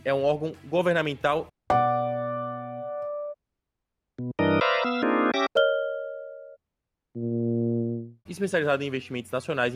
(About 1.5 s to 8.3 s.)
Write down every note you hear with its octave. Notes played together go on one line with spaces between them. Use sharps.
B2 D5 F#5
B2
G2 E3 D4 A#4 D#5
B4 C5 D5 E5 F5 A#5
B3 F5 E6
A#3 C4 D4 D#4 F4 G#4
C#4 G4 E5 D6 A#6
A#4 C#5 D#5 F6 G7
A#2